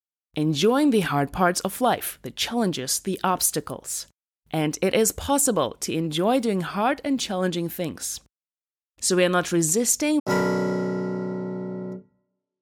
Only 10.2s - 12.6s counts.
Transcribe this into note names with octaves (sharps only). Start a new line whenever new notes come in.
B1 D3 C#4 A#4 B5